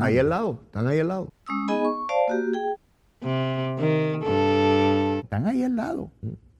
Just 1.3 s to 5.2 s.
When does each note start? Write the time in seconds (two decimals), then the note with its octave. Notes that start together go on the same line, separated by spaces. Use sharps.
1.46 G#3 C#4 D#6 E6
1.68 B3 D#4 G#4 D#5 G#5 B5
1.85 C#6
2.09 C5 D5 F5 A5
2.28 A#3 F#4 G4
2.53 G#4 G5
3.23 C3
3.78 D#3
4.24 G2 A4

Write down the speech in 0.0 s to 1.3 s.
Ahí al lado, están ahí al lado.